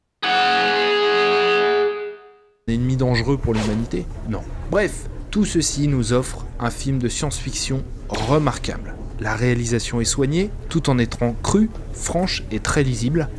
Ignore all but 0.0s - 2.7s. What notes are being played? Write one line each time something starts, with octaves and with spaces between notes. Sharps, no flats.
G#4 F#5